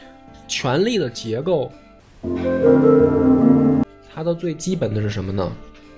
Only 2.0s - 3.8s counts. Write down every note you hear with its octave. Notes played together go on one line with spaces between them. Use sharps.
F1 F4
C5
F2 D3 A#4
A4
F1 A#4
C4
F2 D3 A#3
A#3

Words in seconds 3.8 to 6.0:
它的最基本的是什么呢？